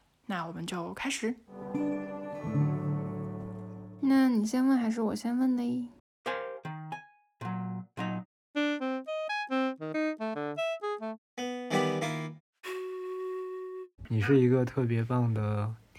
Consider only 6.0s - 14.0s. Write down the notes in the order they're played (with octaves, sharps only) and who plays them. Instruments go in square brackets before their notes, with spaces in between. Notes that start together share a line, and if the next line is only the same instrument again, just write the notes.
[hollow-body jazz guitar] G4 A#4 C5 F5 G#5
D#3
G#5
A#2 F#3
A#2 F#3 D#4
[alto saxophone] D4
C4
D#5
G#5
C4
D#3
D#4
A3
D3
E5
G#4
A3
[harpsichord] B3
D#3 E3 G3 B3 G4 B4
D#3 A#3 E4 F4
[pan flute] F#4